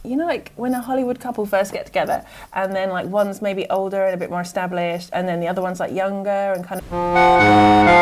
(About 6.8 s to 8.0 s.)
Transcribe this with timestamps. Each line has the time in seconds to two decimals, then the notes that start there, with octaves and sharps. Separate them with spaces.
6.91 F3
7.15 F#5
7.39 G#2 F#5
7.86 F3 F5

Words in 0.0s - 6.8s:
you know, like when a Hollywood couple first get together, and then like one's maybe older and a bit more established, and then the other one's like younger and kind